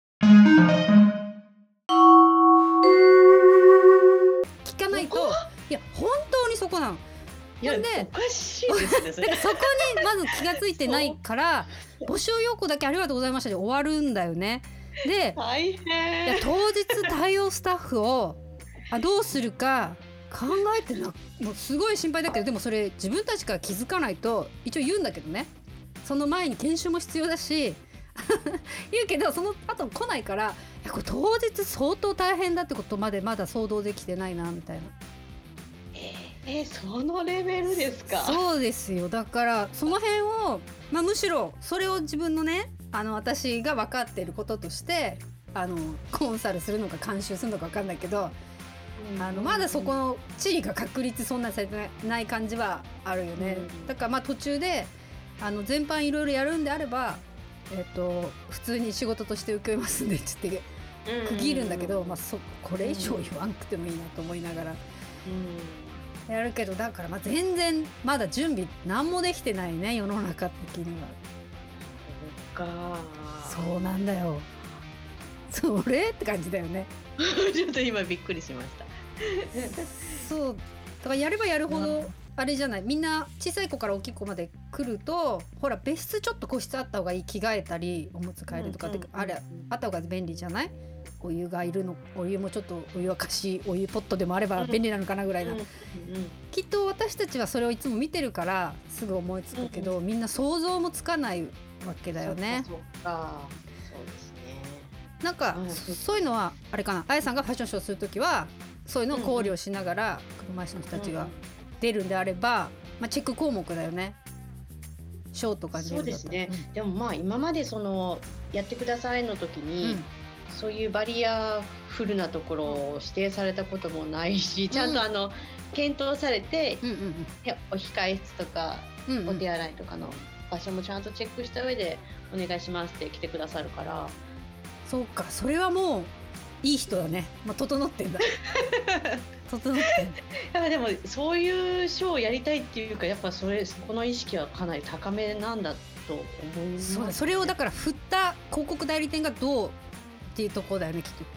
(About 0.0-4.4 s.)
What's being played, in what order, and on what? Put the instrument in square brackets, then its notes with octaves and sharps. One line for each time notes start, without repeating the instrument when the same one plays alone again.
[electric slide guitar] G#3
D#4
F3
D#5
G#3
[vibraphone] E4 F#5 C#6
[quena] F#4 [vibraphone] C5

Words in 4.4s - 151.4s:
聞かないと。いや本当にそこなの。いやほんでおかしいですね そこにまず気がついてないから募集要項だけありがとうございましたで終わるんだよね。で当日対応スタッフをあどうするか考えてなもうすごい心配だけどでもそれ自分たちから気づかないと一応言うんだけどね。その前に研修も必要だし言うけどその後来ないからこれ当日相当大変だってことまでまだ想像できてないなみたいな。えーそのレベルですか？そうですよ。だからその辺を、まあ、むしろそれを自分のねあの私が分かっていることとしてあのコンサルするのか監修するのか分かんないけどあのまだそこの地位が確立そんなにされてない感じはあるよね、うん。だからまあ途中であの全般いろいろやるんであれば、えっと普通に仕事として請けますんでって区切るんだけど、まあ、そこれ以上言わんくてもいいなと思いながら。うん。やるけどだからまあ全然まだ準備何もできてないね世の中的には。そっかそうなんだよ。それ？って感じだよねちょっと今びっくりしました。そうだからやればやるほどあれじゃない。みんな小さい子から大きい子まで来るとほら別室ちょっと個室あった方がいい着替えたりおむつ替えるとかって、あれあった方が便利じゃない？お湯がいるのお湯もちょっとお湯沸かしお湯ポットでもあれば便利なのかなぐらいな、うんうんきっと私たちはそれをいつも見てるからすぐ思いつくけど、みんな想像もつかないわけだよね。そっか。そうですねなんか、うん。そそういうのはあれかな。あやさんがファッションショーする時はそういうのを考慮しながら車椅子の人たちが出るんであれば、まあ、チェック項目だよね。ショーとかにそうですね、でもまあ今までそのやってくださいの時うん。に、そういうバリアフルなところを指定されたこともないし、ちゃんとあの検討されて、うんうんうん。やお控え室とかうんうん。お手洗いとかの場所もちゃんとチェックした上でお願いしますって来てくださるから、そうかそれはもういい人だね、まあ、整ってんだ。整ってん。だでもそういうショーをやりたいっていうかやっぱそれこの意識はかなり高めなんだと思います。そそれをだから振った広告代理店がどうっていうところだよねきっと。